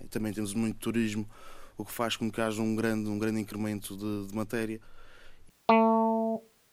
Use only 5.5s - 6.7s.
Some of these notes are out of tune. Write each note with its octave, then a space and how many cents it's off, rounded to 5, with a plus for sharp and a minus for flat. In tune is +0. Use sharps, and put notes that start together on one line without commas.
A3 +30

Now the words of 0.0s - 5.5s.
E também temos muito turismo, o que faz com que haja um grande, um grande incremento de, de matéria.